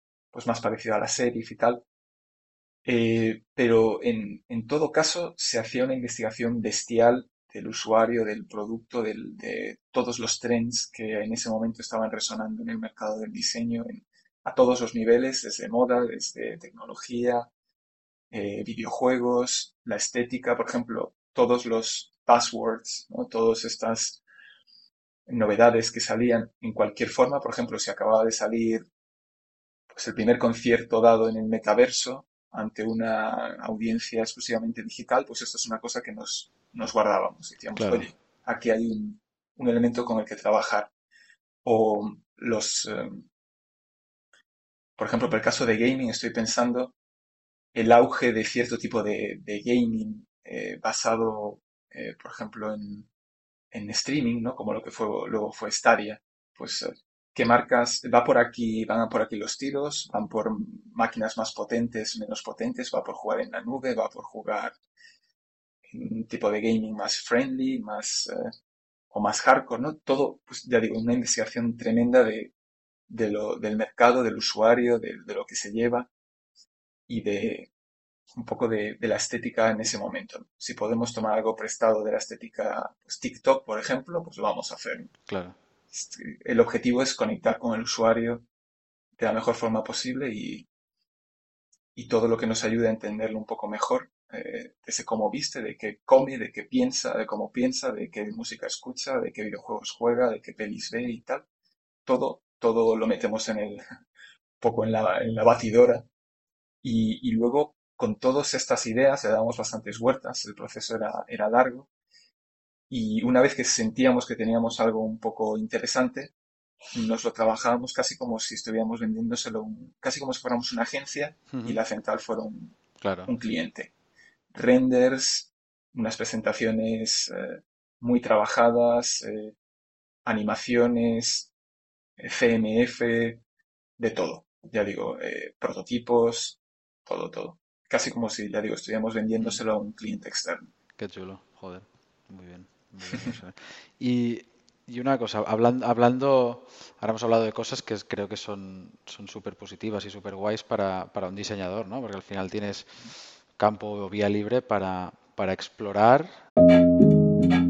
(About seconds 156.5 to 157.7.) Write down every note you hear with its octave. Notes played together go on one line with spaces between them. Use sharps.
F2 D#5
D#3 G#3
F2